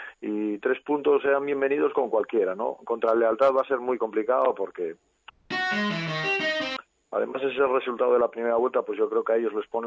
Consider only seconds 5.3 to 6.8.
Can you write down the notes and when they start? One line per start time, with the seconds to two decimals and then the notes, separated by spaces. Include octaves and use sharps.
5.52 F#4
5.71 G#3
5.90 E3
6.07 D#3
6.23 G4
6.40 D#4
6.61 C4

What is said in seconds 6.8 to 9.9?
además ese resultado de la primera vuelta, pues yo creo que a ellos les pone